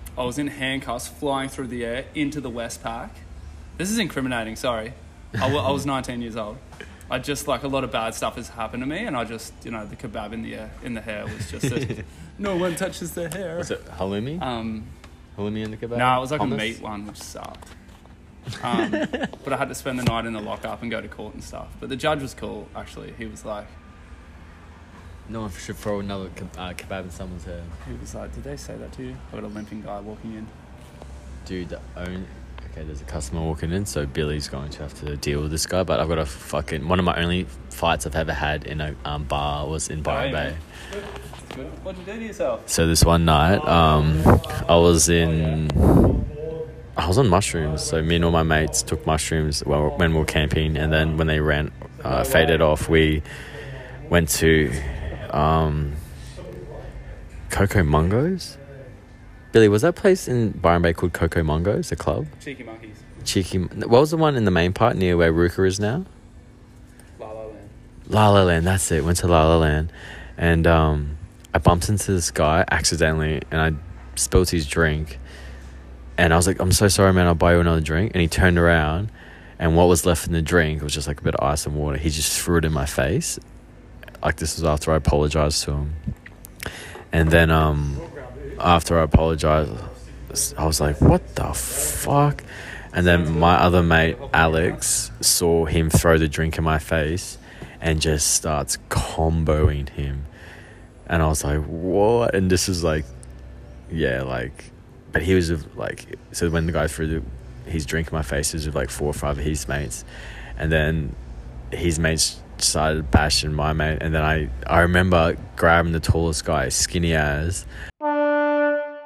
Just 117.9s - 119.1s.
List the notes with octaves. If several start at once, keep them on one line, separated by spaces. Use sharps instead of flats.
D4